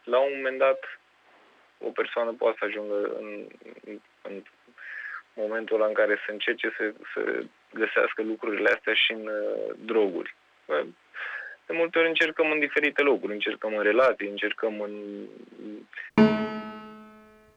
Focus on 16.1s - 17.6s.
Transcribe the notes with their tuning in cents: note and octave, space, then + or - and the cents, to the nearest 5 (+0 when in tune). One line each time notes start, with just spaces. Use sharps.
A3 -40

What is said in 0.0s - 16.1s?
la un moment dat o persoană poate să ajungă în, în momentul ăla în care să încerce să, să găsească lucrurile astea și în uh, droguri. De multe ori încercăm în diferite locuri, încercăm în relații, încercăm în